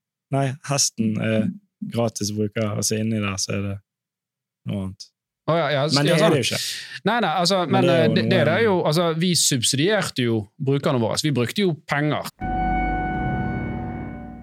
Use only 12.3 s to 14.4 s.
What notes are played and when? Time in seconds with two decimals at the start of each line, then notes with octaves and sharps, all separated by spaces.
12.41 G1 D2 G2 D3 E3 F#5
13.14 A#1 C3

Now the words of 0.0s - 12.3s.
Nei, hesten er gratis bruker, og så inni der så er det noe annet. Å, ja, ja, Men det er det jo ikke. Nei, nei, altså, men, Men det er det, det, er jo, altså, vi subsidierte jo brukerne våre. Vi brukte jo penger.